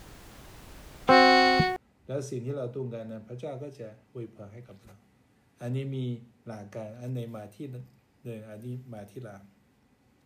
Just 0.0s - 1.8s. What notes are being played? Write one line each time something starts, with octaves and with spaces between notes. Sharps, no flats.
C4 F#4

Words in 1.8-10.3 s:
แล้วสิ่งที่เราต้องการนั้นพระเจ้าก็จะอวยพรให้กับเราอันนี้มีหลักการอันในมาที่หนึ่งอันนี้มาที่หลัง